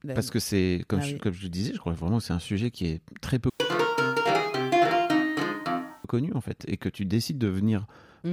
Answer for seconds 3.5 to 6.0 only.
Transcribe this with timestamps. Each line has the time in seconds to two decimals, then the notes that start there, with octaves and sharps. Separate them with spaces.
3.60 B4
3.70 F3 A3
3.79 A#4
3.98 C3 A#4
4.16 A#4
4.25 E3 G3 A#3
4.35 G#4
4.54 C3 G4
4.72 F4
4.82 E3 G3 A#3
4.91 F4
5.10 F2 D#4
5.37 D3 F3 G#3
5.66 F2